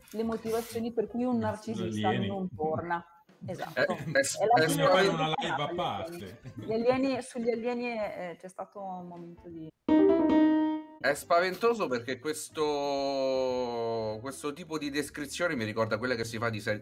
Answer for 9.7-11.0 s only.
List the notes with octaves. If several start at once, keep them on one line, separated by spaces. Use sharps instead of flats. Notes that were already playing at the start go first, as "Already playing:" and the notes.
D#4
G4
E4
D#4
D#4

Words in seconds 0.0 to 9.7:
le motivazioni per cui un narcisista non torna. Esatto. È, è una live a parte. Gli alieni, sugli alieni eh, c'è stato un momento di...